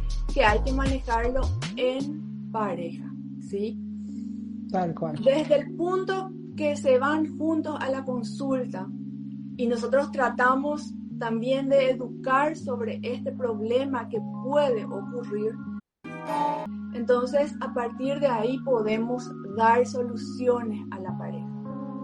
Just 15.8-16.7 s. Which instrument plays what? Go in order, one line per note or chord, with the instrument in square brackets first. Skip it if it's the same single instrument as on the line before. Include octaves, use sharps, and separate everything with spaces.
[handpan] E3 B3 D#4 [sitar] G4
[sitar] F2 C#3 D#5 [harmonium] D4